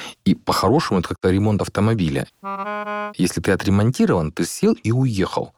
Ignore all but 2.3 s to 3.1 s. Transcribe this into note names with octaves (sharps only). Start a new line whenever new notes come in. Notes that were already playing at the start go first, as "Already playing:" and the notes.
G3
G3
G#3
G#3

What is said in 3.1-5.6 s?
Если ты отремонтирован, ты сел и уехал.